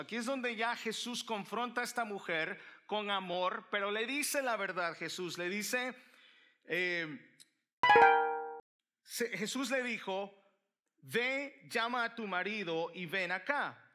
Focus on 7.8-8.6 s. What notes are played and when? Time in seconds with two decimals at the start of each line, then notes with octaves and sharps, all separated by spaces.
7.83 B5
7.89 G#5
7.96 A#4
8.02 G5